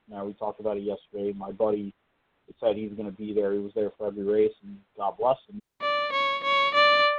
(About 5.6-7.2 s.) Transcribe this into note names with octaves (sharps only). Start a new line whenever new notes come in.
D5
C#5
C#5
D5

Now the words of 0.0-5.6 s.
Now we talked about it yesterday. My buddy said he's going to be there. He was there for every race, and God bless him.